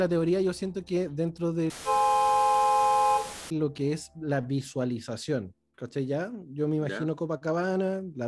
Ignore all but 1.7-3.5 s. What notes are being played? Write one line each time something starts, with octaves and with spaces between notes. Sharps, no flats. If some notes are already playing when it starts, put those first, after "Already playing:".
A4 C5 G#5 C6